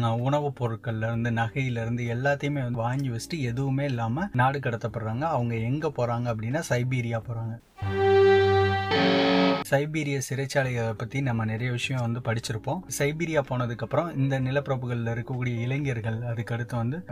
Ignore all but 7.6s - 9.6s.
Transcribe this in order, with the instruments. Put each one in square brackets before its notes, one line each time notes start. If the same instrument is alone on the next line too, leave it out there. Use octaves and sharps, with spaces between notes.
[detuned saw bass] G2 [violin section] G4
[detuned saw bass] F#3 [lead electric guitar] C#4 A4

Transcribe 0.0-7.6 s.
உணவுப் பொருட்கள்ல இருந்து நகையில இருந்து எல்லாத்தையுமே வந்து வாங்கி வச்சுட்டு எதுவும் எதுவுமே இல்லாம நாடு கடத்தப்படுறாங்க. அவங்க எங்க போறாங்க அப்படின்னா சைபீரியா போறாங்க.